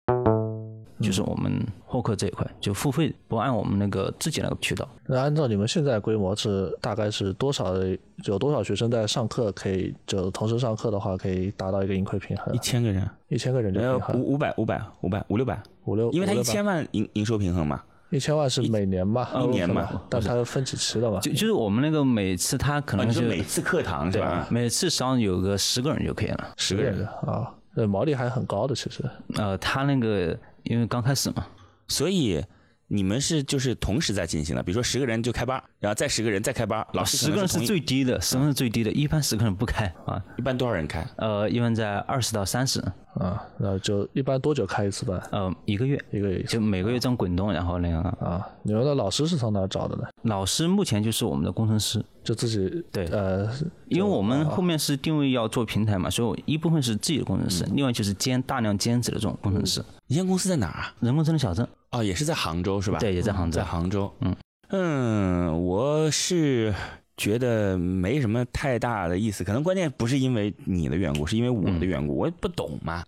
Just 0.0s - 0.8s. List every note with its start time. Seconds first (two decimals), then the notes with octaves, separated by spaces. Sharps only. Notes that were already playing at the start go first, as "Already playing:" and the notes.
0.08 B2
0.26 A2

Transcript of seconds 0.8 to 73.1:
就是我们获客这一块就付费不按我们那个自己那个渠道。那按照你们现在规模是大概是多少？有多少学生在上课可以就同时上课的话，可以达到一个盈亏平衡一？千个人，一千个人就呃平衡五五百五百五百五六百，五六，因为一千万营营收平衡嘛。一千万是每年吧，一年嘛但是它分几期的吧。就就是我们那个每次它可能就每次课堂是对吧？每次上有个十个人就可以了。十个人，啊，呃，毛利还很高的，其实。呃，他那个因为刚开始嘛，所以你们是就是同时在进行的，比如说十个人就开班，然后再十个人再开班，老师可十个人是最低的，十个人是最低的，一般十个人不开啊。一般多少人开？呃，一般在二十到三十，啊，那就一般多久开一次班？呃，一个月，一个月一就每个月这样滚动，然后那样啊。你们的老师是从哪找的呢？老师目前就是我们的工程师，就自己对呃，因为我们后面是定位要做平台嘛，所以一部分是自己的工程师，另外就是兼大量兼职的这种工程师。你现在公司在哪儿啊？人工智能小镇，啊，也是在杭州是吧？对，也在杭州在。杭州。嗯嗯，我是觉得没什么太大的意思，可能关键不是因为你的缘故，是因为我的缘故，我也不懂嘛。